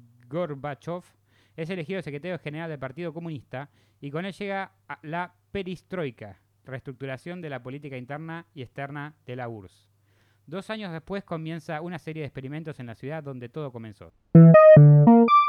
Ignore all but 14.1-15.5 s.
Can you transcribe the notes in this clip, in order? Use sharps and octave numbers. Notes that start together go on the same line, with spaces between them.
E3
D#5
D3
A#3
D6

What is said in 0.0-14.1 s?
Gorbachev es elegido secretario general del Partido Comunista y con él llega la perestroika, reestructuración de la política interna y externa de la URSS. Dos años después comienza una serie de experimentos en la ciudad donde todo comenzó.